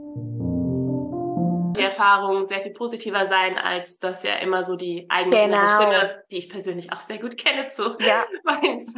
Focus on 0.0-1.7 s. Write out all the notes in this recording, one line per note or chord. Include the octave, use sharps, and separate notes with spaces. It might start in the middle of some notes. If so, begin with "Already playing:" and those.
Already playing: D4
A#2
F2
C3
D4
F4
F3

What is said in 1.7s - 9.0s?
die Erfahrung sehr viel positiver sein, als dass ja immer so die eigene genau. Stimme, die die ich persönlich auch sehr gut kenne zu ja.